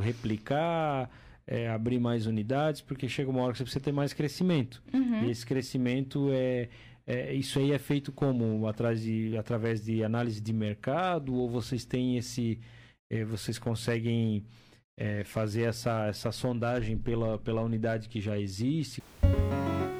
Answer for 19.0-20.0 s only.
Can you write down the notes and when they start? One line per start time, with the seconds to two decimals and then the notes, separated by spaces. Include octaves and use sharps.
19.23 F#2 C#4
19.33 G#3
19.38 F#2
19.51 C#3
19.66 E4
19.79 F#4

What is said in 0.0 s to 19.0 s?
Replicar, é, abrir mais unidades, porque chega uma hora que você precisa ter mais crescimento. Uhum. E esse crescimento é, é, isso aí é feito como atrás de, através de análise de mercado ou vocês têm esse, é, vocês conseguem é, fazer essa, essa sondagem pela, pela unidade que já existe?